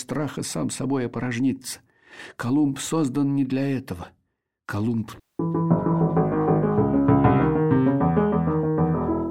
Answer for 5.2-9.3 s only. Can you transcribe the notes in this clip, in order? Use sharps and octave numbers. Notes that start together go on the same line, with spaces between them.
E3
E3
F#1
E3
G#1
G#1
D#3
G#1
G#3
C#2
C#3
C#2
C2
D#3
D#3
C3
C#3
E2
G#3
E2
D#3
D#3
E2
E1
E4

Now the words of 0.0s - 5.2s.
страха сам собой опорожнится. Колумб создан не для этого. Колумб